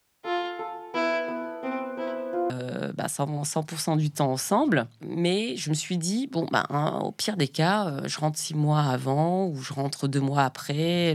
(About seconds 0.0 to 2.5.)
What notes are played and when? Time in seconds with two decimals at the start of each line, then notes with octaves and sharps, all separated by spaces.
0.24 F4 A4
0.59 A4
0.94 B3 E4
1.28 B3
1.63 B3 C4
1.97 E4 C5
2.33 F4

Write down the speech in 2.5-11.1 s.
bah, 100%, du temps ensemble. Mais je me suis dit, bon, bah, au pire des cas, je rentre six mois avant ou je rentre deux mois après